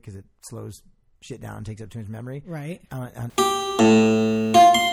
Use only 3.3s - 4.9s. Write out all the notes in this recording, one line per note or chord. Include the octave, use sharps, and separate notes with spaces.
G4
A2
F4
C6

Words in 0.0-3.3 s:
because it slows shit down and takes up too much memory. Right. On, on